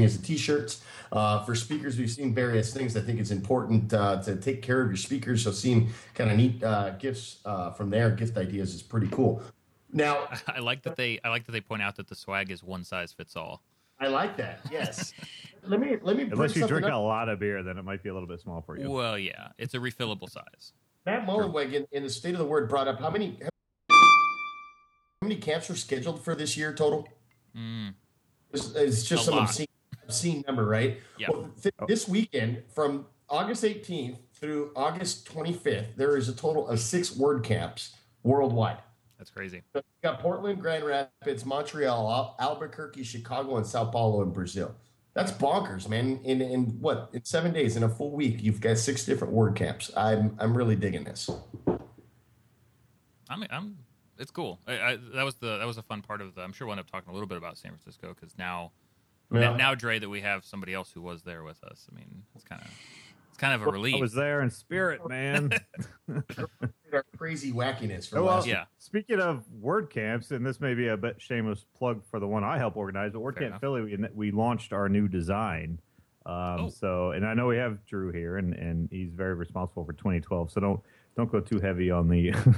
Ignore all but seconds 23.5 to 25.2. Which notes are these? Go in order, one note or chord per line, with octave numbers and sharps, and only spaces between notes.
D6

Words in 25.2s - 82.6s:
many camps are scheduled for this year total? Mm. It's, it's just A some obscene, obscene number, right? Yeah. Well, th- oh. this weekend from August 18th through August 25th, there is a total of six word camps worldwide. That's crazy. So you got Portland, Grand Rapids, Montreal, Al- Albuquerque, Chicago, and Sao Paulo in Brazil. That's bonkers, man. In in what in seven days in a full week, you've got six different word camps. I'm I'm really digging this. I mean, I'm. It's cool. I, I, that was the that was a fun part of the. I'm sure we'll end up talking a little bit about San Francisco because now, Yeah. now, now, Dre, that we have somebody else who was there with us. I mean, it's kind of it's kind of a relief. I was there in spirit, man. Our crazy wackiness from Oh, well, last Yeah. Speaking of word camps, and this may be a bit shameless plug for the one I help organize, but Fair WordCamp enough. Philly, we, we launched our new design. Um, Oh. So, and I know we have Drew here, and, and he's very responsible for 2012. So don't don't go too heavy on the